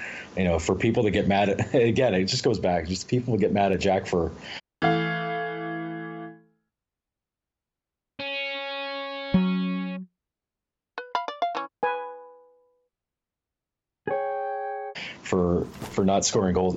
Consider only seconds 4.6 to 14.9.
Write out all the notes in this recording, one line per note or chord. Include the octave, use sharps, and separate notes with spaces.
E3 A3 F5
C#4
F#3
B4
F5 B5
D5
F5
E3 C#4
B4 G#5
G#4 C#5 G5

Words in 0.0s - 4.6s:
you know, for people to get mad at again, it just goes back. Just people get mad at Jack for